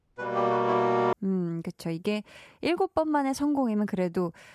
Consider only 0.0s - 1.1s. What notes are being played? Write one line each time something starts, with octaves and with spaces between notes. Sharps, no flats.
B2 G3 A#3 B4
G4
F#4
E4